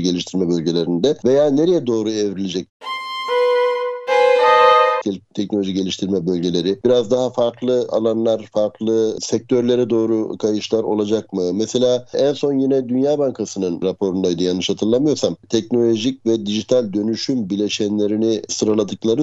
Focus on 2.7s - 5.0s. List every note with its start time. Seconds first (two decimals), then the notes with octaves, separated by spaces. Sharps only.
2.82 C6
3.28 B4
4.08 B4 C5 G#5
4.39 C5 D#5 A5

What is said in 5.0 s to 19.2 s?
te- teknoloji geliştirme bölgeleri? Biraz daha farklı alanlar, farklı sektörlere doğru kayışlar olacak mı? Mesela en son yine Dünya Bankası'nın raporundaydı yanlış hatırlamıyorsam teknolojik ve dijital dönüşüm tüm bileşenlerini sıraladıkları